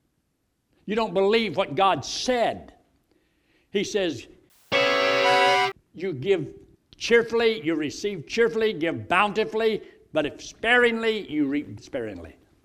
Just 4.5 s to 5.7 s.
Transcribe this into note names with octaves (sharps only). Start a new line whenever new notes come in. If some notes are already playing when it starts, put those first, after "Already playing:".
A2 B3 C#4 G4 C#5 E5
F#5 B5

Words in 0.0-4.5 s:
You don't believe what God said. He says,